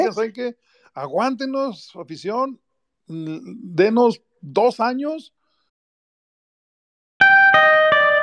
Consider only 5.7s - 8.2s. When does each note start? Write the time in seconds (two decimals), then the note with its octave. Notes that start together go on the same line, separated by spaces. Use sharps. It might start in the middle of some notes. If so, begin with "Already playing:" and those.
7.21 G5
7.54 D#5
7.92 D5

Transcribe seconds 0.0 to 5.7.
digan, ¿saben qué? Aguántenos, afición, mm, denos dos años